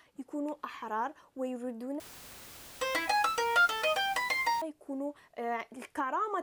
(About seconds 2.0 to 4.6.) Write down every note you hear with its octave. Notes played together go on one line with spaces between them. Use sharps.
C5
E4
G#5
E6
A#4
F5
A4
D#5
G5
B5
C6
A#5